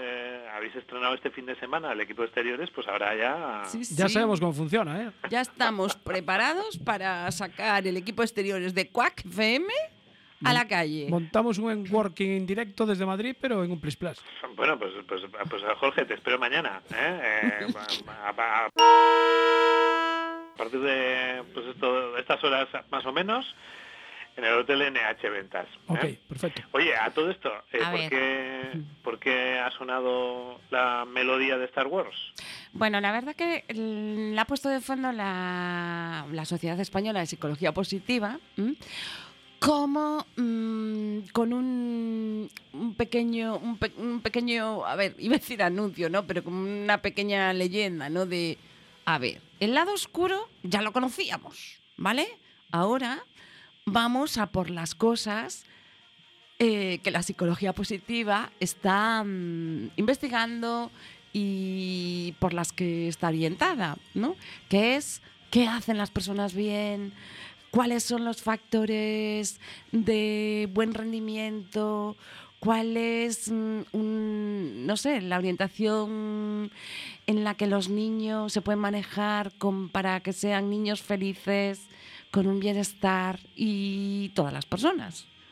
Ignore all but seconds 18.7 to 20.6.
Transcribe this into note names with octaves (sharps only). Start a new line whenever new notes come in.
E4 A#4 A#5